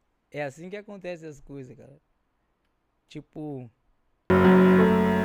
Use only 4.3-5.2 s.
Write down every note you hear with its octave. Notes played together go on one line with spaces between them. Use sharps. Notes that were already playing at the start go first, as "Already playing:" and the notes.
Already playing: F#1 F#2 F#3
F#2
A3